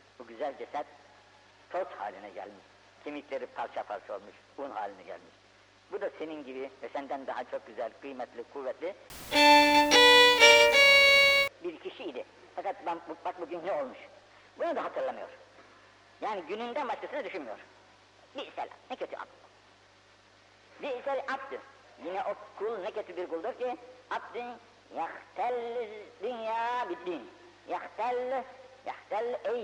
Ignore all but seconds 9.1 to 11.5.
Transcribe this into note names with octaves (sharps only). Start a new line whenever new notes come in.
D4 A5
B4
A#4 D5
C#5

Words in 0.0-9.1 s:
bu güzel ceset toz haline gelmiş. Kemikleri parça parça olmuş, un haline gelmiş. Bu da senin gibi ve senden daha çok güzel, kıymetli, kuvvetli